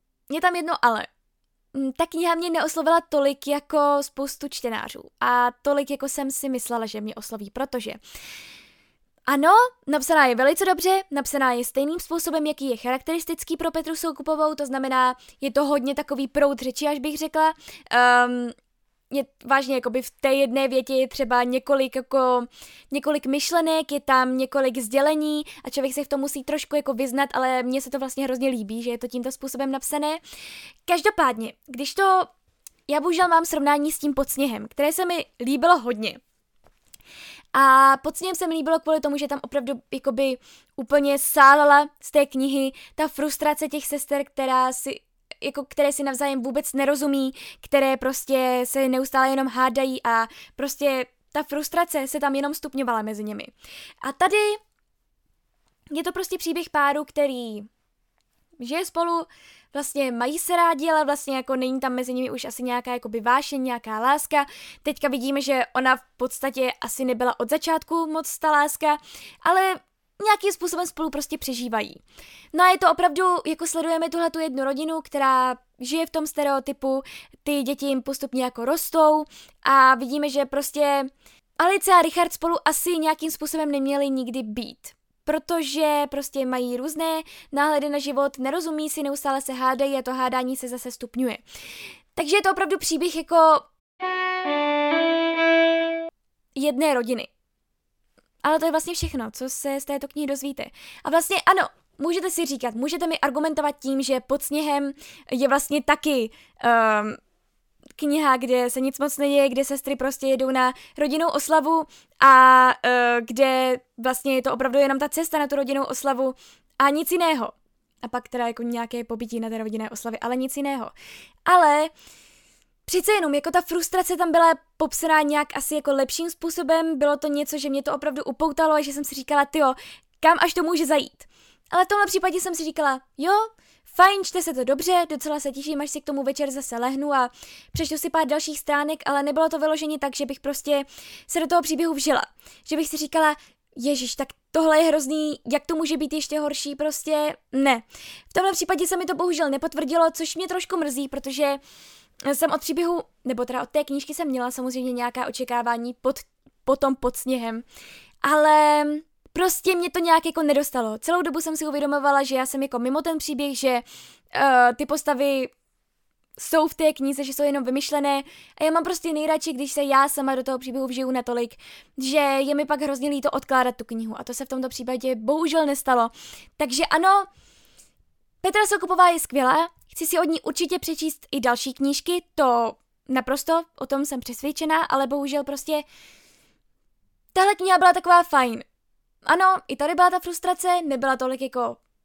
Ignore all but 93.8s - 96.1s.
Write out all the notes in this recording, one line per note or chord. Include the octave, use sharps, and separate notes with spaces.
F#4
D4
E4
E4